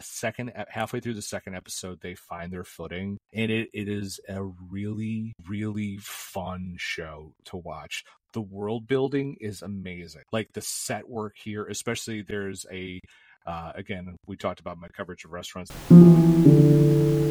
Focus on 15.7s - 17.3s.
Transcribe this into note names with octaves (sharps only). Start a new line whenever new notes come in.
F3
E3
D3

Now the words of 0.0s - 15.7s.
second, halfway through the second episode, they find their footing and it, it is a really, really fun show to watch. The world building is amazing. Like the set work here, especially there's a, uh, again, we talked about my coverage of restaurants.